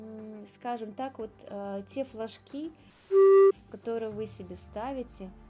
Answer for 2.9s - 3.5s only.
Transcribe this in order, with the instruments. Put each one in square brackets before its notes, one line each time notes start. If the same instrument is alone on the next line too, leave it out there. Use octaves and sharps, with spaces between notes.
[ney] G4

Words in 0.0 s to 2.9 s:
скажем так, вот э, те флажки,